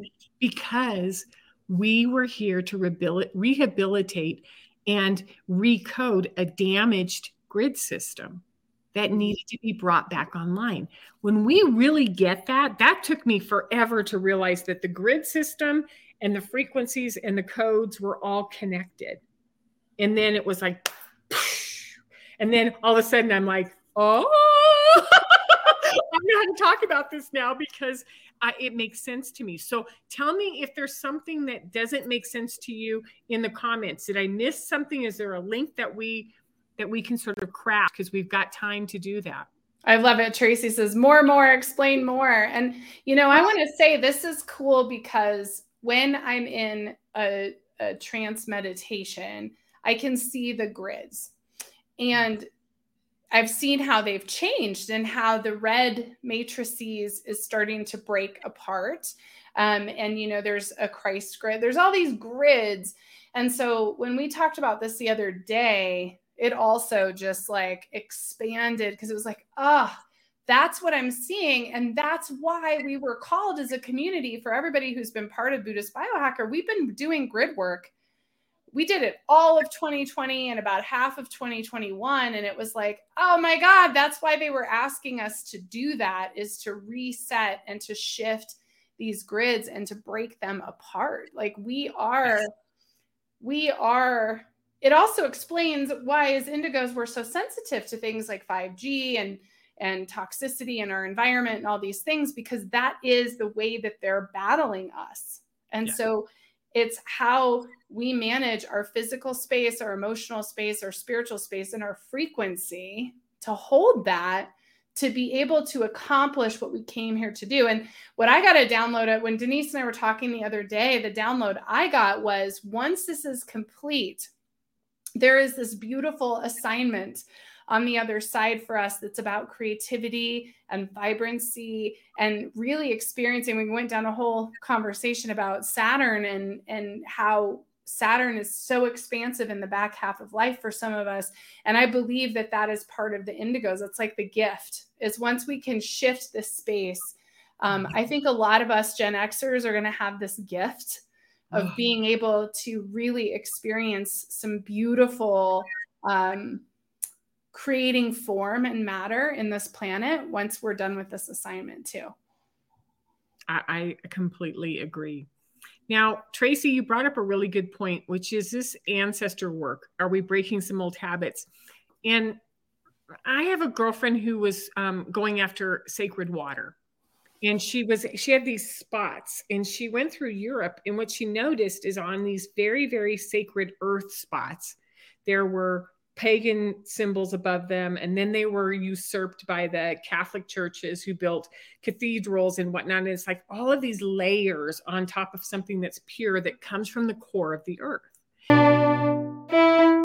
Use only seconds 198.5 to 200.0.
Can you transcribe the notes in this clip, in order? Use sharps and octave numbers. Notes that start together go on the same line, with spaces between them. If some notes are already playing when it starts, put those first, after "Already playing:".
Already playing: B2 D4
E4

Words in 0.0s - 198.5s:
Mm-hmm. because we were here to rehabilitate and recode a damaged grid system that mm-hmm. needed to be brought back online. When we really get that, that took me forever to realize that the grid system and the frequencies and the codes were all connected. And then it was like, and then all of a sudden I'm like, oh, How to talk about this now because I, it makes sense to me. So tell me if there's something that doesn't make sense to you in the comments. Did I miss something? Is there a link that we that we can sort of craft because we've got time to do that? I love it. Tracy says more, more, explain more. And you know, I want to say this is cool because when I'm in a, a trance meditation, I can see the grids. And I've seen how they've changed and how the red matrices is starting to break apart. Um, and, you know, there's a Christ grid, there's all these grids. And so when we talked about this the other day, it also just like expanded because it was like, oh, that's what I'm seeing. And that's why we were called as a community for everybody who's been part of Buddhist Biohacker. We've been doing grid work. We did it all of 2020 and about half of 2021. And it was like, oh my God, that's why they were asking us to do that is to reset and to shift these grids and to break them apart. Like we are, we are it also explains why as indigos we're so sensitive to things like 5G and and toxicity in our environment and all these things because that is the way that they're battling us. And yeah. so it's how we manage our physical space, our emotional space, our spiritual space, and our frequency to hold that to be able to accomplish what we came here to do. And what I got to download it when Denise and I were talking the other day, the download I got was once this is complete, there is this beautiful assignment on the other side for us that's about creativity and vibrancy and really experiencing we went down a whole conversation about saturn and and how saturn is so expansive in the back half of life for some of us and i believe that that is part of the indigos. It's like the gift. Is once we can shift this space um, i think a lot of us gen xers are going to have this gift of being able to really experience some beautiful um, creating form and matter in this planet once we're done with this assignment too. I, I completely agree now tracy you brought up a really good point which is this ancestor work. Are we breaking some old habits? And i have a girlfriend who was um, going after sacred water. And she was she had these spots and she went through europe and what she noticed is on these very very sacred earth spots there were pagan symbols above them and then they were usurped by the catholic churches who built cathedrals and whatnot. And it's like all of these layers on top of something that's pure that comes from the core of the earth.